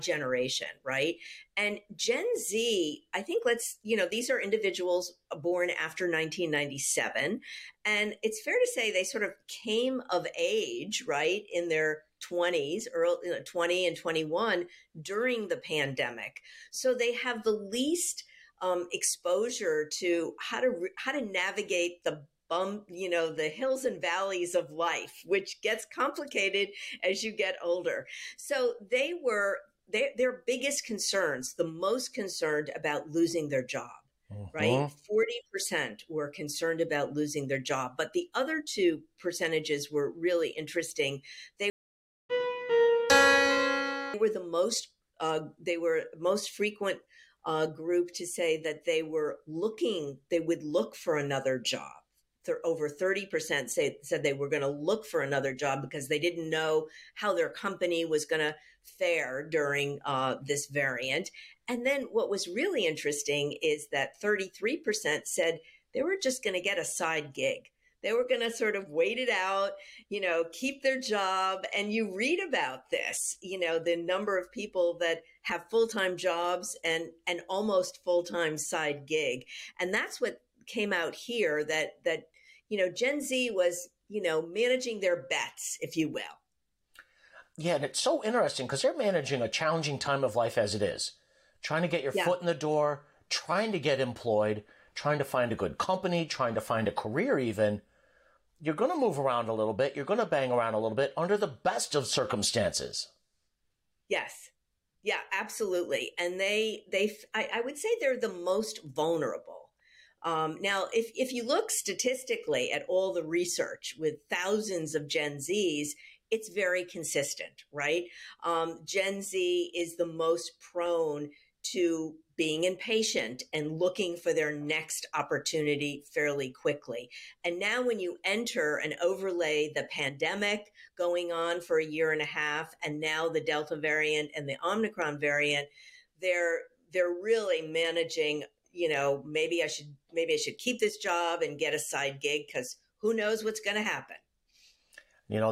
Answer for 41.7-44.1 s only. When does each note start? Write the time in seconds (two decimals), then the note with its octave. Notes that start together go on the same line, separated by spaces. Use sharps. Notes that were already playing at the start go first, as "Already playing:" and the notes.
42.30 B4
42.70 A#4
43.10 C#4 B4
43.50 C5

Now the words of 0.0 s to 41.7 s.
generation, right? And Gen Z, I think let's, you know, these are individuals born after 1997. And it's fair to say they sort of came of age, right, in their 20s, early you know, 20 and 21 during the pandemic. So they have the least um, exposure to how to how to navigate the bump, you know, the hills and valleys of life, which gets complicated as you get older. So they were their, their biggest concerns, the most concerned about losing their job. Uh-huh. Right? 40% were concerned about losing their job. But the other two percentages were really interesting. They